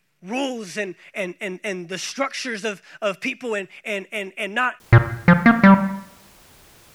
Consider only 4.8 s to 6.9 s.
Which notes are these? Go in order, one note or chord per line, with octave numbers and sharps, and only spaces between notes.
A#2
F3
A#3
G3